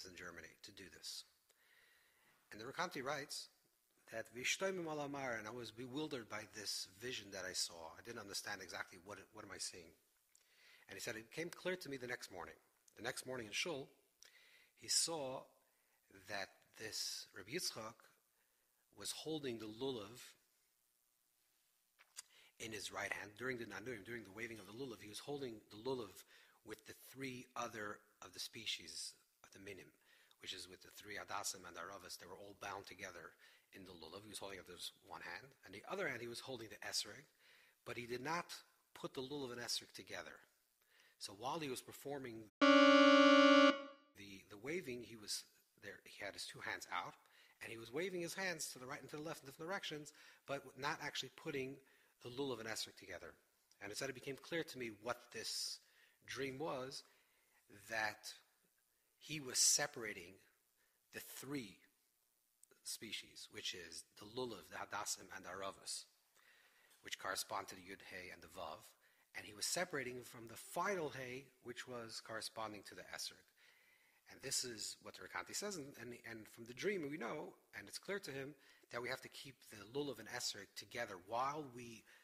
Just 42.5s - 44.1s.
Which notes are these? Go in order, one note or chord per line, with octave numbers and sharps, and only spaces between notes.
C#4 D4